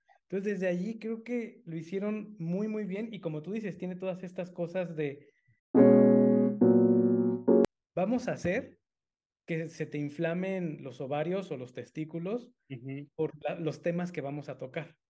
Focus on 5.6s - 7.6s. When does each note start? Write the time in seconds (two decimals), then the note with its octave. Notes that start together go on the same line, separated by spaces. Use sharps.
5.74 B2 G#3 C#4
6.61 A#2 F#3 B3
7.48 F#3 A#3 C#4 F4 G#4